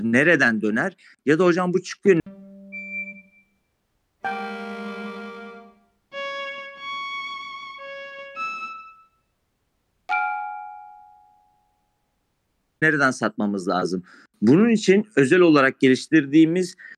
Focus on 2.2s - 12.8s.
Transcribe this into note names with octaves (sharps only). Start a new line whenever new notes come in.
G3
D7
G3 G#3 A#3 G5
C#5
C#6
C#5
E6
F#5 G#5 F6 D7